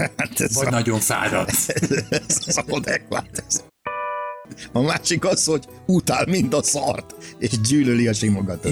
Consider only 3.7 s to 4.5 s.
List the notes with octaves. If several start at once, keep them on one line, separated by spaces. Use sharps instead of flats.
B4 D5